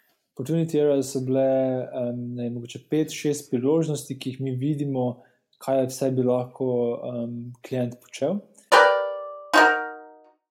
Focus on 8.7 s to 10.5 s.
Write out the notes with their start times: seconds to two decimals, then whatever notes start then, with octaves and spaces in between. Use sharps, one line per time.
8.72 G4 A#4 B4 D5
9.53 D#4 F#4 A#4